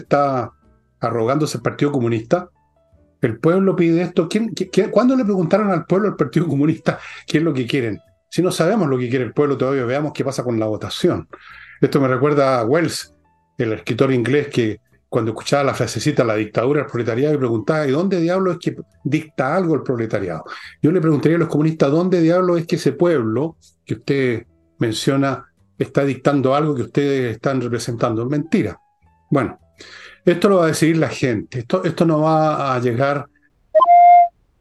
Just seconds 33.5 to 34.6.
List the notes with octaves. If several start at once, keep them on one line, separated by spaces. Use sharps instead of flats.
D#5
C6
F5